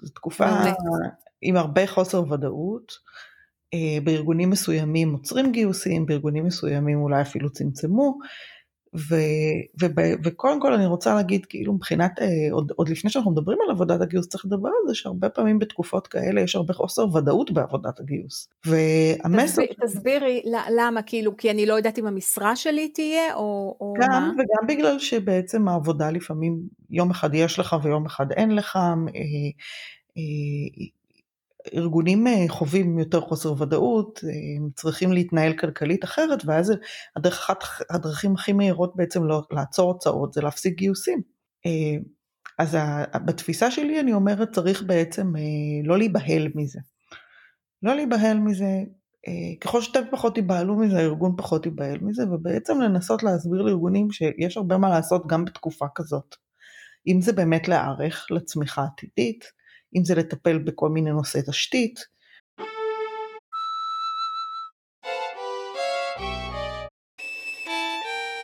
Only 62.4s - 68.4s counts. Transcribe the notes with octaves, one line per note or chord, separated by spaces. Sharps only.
A4
E6
A4 B4 C5 F5 F#5 A5
G4 B4
C#5 E5 F5
B1 G4 E5 G5 C#6
G#4 D5 D#5
E7
E4 A5
A#4 G5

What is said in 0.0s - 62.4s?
זו תקופה עם הרבה חוסר ודאות. אה, בארגונים מסוימים עוצרים גיוסים, בארגונים מסוימים אולי אפילו צמצמו. ו, ו, וקודם כל אני רוצה להגיד כאילו מבחינת אה, עוד, עוד לפני שאנחנו מדברים על עבודת הגיוס צריך לדבר על זה שהרבה פעמים בתקופות כאלה יש הרבה חוסר ודאות בעבודת הגיוס. והמסר... תסביר, תסבירי למה כאילו כי אני לא יודעת אם המשרה שלי תהיה או, או גם, מה? וגם בגלל שבעצם העבודה לפעמים יום אחד יש לך ויום אחד אין לך. ארגונים אה, חווים יותר חוסר ודאות, אה, הם צריכים להתנהל כלכלית אחרת, ואז הדרך אחת הדרכים הכי מהירות בעצם לא, לעצור הוצאות זה להפסיק גיוסים. אה, אז בתפיסה שלי אני אומרת צריך בעצם לא להיבהל מזה. לא להיבהל מזה, ככל שאתם פחות תיבהלו מזה, הארגון פחות ייבהל מזה, ובעצם לנסות להסביר לארגונים שיש הרבה מה לעשות גם בתקופה כזאת. אם זה באמת להיערך לצמיחה עתידית, אם זה לטפל בכל מיני נושאי תשתית.